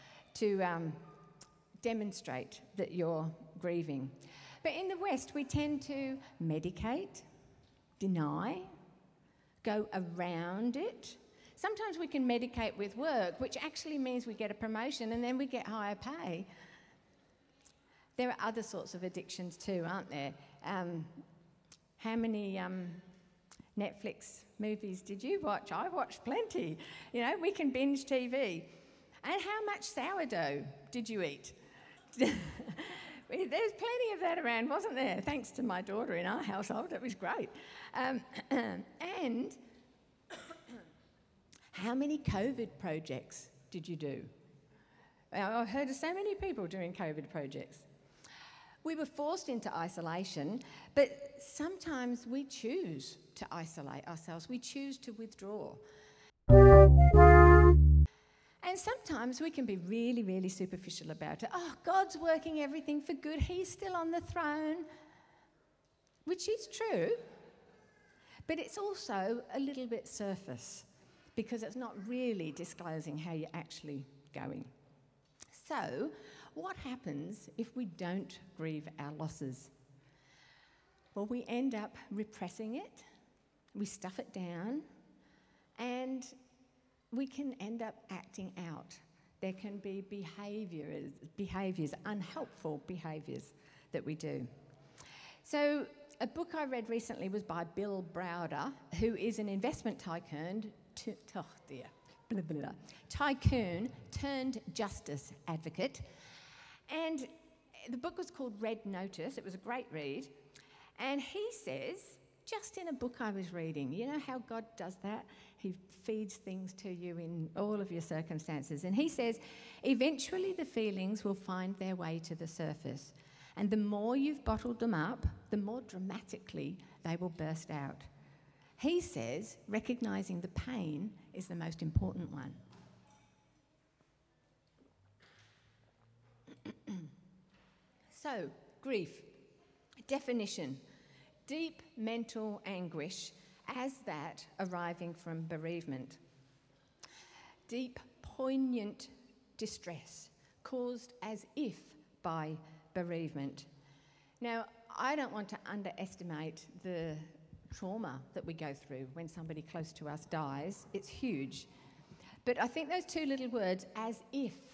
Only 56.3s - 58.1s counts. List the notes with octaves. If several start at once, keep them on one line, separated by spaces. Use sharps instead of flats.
B1 B2 G4 D5
C#2
F5
D2 F4 G#4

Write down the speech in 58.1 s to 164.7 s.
And sometimes we can be really, really superficial about it. Oh, God's working everything for good, He's still on the throne, which is true, but it's also a little bit surface because it's not really disclosing how you're actually going. So, what happens if we don't grieve our losses? Well, we end up repressing it, we stuff it down, and we can end up acting out. There can be behaviours, behaviours, unhelpful behaviours that we do. So, a book I read recently was by Bill Browder, who is an investment tycoon. To, oh dear, blah, blah, blah, tycoon turned justice advocate. And the book was called Red Notice. It was a great read. And he says just in a book I was reading. You know how God does that? He feeds things to you in all of your circumstances. And He says, eventually the feelings will find their way to the surface. And the more you've bottled them up, the more dramatically they will burst out. He says recognizing the pain is the most important one. so, grief. Definition deep mental anguish as that arriving from bereavement. Deep, poignant distress caused as if by bereavement. Now, I don't want to underestimate the trauma that we go through when somebody close to us dies. It's huge. But I think those two little words, as if